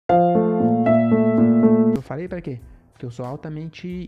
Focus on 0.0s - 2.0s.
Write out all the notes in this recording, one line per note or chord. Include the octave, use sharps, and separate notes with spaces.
F3 F5
A3
A#2
A#2 E5
A3
A#2
A3